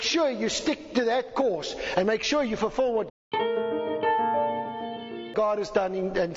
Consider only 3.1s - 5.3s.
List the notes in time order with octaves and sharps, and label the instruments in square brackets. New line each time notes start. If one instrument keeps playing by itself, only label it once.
[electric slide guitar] A4
[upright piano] A3 [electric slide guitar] A#4
[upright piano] A3
D#4
D#4
[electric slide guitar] A4 [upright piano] A#4
[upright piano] A#3
D5
A#3
A#3
A#3
A#3
F4